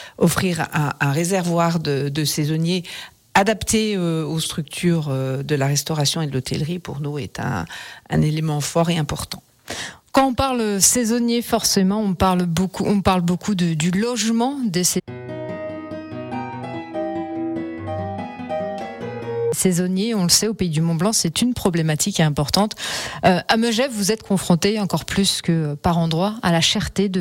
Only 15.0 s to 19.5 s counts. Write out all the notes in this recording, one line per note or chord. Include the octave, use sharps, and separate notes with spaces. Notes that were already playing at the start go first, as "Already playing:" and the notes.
B2
D#4
G#3
D#4
D#4
B2
B3 G5 A#5
B2
E5 G#5
E4
G3 D#5 G5
E4
B2
B3 C#5 E5
G2
D#5 G5
G3
B3 E5 G#5
B3
D#5 G5
G3
A#3 C#5 E5
A#2 G#4 B4
A#2 A#4 C#5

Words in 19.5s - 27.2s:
saisonniers. On le sait, au pays du Mont Blanc, c'est une problématique importante. Euh, à Megève, vous êtes confronté encore plus que par endroit à la cherté de